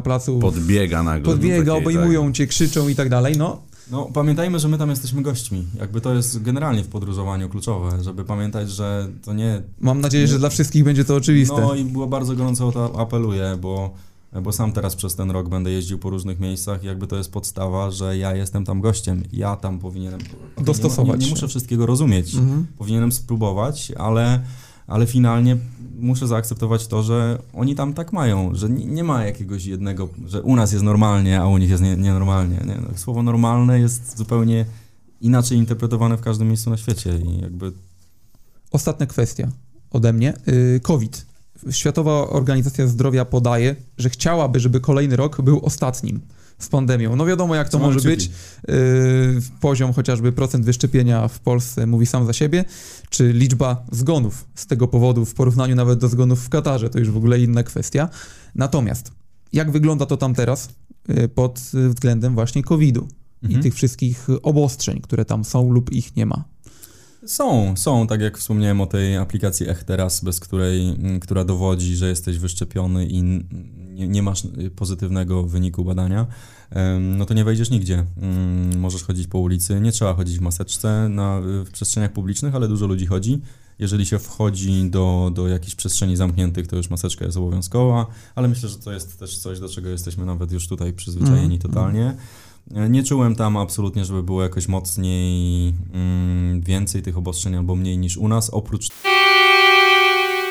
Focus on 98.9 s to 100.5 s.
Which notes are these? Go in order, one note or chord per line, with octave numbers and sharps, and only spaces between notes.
F#4 G4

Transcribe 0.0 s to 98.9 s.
placu. Podbiega nagle. Podbiega, takiej, obejmują tak. cię, krzyczą i tak dalej. No. No, pamiętajmy, że my tam jesteśmy gośćmi. Jakby to jest generalnie w podróżowaniu kluczowe, żeby pamiętać, że to nie. Mam nadzieję, nie, że dla wszystkich będzie to oczywiste. No i było bardzo gorąco o to apeluję, bo, bo sam teraz przez ten rok będę jeździł po różnych miejscach i jakby to jest podstawa, że ja jestem tam gościem. Ja tam powinienem. Dostosować. Nie, nie, nie muszę wszystkiego rozumieć. Mhm. Powinienem spróbować, ale ale finalnie muszę zaakceptować to, że oni tam tak mają, że nie, nie ma jakiegoś jednego, że u nas jest normalnie, a u nich jest nie, nienormalnie. Nie? No, słowo normalne jest zupełnie inaczej interpretowane w każdym miejscu na świecie i jakby... Ostatnia kwestia ode mnie. Y, COVID. Światowa Organizacja Zdrowia podaje, że chciałaby, żeby kolejny rok był ostatnim z pandemią. No wiadomo, jak to Trzymamy może kciuki. być. Yy, poziom chociażby procent wyszczepienia w Polsce mówi sam za siebie, czy liczba zgonów z tego powodu w porównaniu nawet do zgonów w Katarze, to już w ogóle inna kwestia. Natomiast jak wygląda to tam teraz yy, pod względem właśnie COVID-u i Mhm. tych wszystkich obostrzeń, które tam są lub ich nie ma? Są, są, tak jak wspomniałem o tej aplikacji Ech Teraz, bez której, m, która dowodzi, że jesteś wyszczepiony i nie, nie masz pozytywnego wyniku badania, no to nie wejdziesz nigdzie. Mm, Możesz chodzić po ulicy, nie trzeba chodzić w maseczce na, w przestrzeniach publicznych, ale dużo ludzi chodzi. Jeżeli się wchodzi do, do jakichś przestrzeni zamkniętych, to już maseczka jest obowiązkowa, ale myślę, że to jest też coś, do czego jesteśmy nawet już tutaj przyzwyczajeni Mm, totalnie. E, Nie czułem tam absolutnie, żeby było jakoś mocniej mm, więcej tych obostrzeń albo mniej niż u nas, oprócz